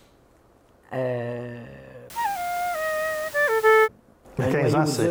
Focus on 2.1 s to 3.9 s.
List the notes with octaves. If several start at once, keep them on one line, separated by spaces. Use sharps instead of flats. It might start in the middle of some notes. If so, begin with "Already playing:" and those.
A#5
G5
F5
D#5
D5
A4
A4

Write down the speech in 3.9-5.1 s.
15 ans,